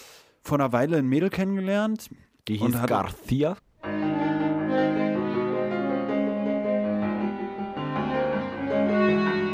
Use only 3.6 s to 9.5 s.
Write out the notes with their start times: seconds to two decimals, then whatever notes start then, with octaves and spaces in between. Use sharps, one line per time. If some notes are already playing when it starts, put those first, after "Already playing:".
3.83 G#1 D#4
4.02 D#3
4.11 D4
4.21 D#3
4.40 D#3
4.58 G#1
4.69 C4
4.77 D#3
4.95 G#3 C4
5.15 B2
5.23 B3
5.33 B2
5.52 G#3 C4
5.71 F4
5.80 C#4
5.90 C4
6.08 G#3 C#4
6.27 G#3
6.36 C#4
6.46 G#3
6.64 G#3 C4
6.84 G#2
6.92 C4
7.02 A#1
7.20 G3 B3
7.39 G3
7.58 G3
7.76 D3 C4
7.96 D2
8.04 C4
8.14 A#3
8.32 G2 C4
8.52 G1
8.60 C#4
8.70 G#3
8.89 G#3 F#4
9.08 E3
9.26 G2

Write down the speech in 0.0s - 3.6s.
vor einer Weile ein Mädel kennengelernt. Die hieß hat- Garcia.